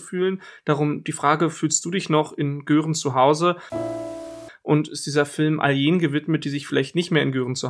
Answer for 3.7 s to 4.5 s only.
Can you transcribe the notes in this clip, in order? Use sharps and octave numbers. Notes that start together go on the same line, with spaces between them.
A#1 A#2 E4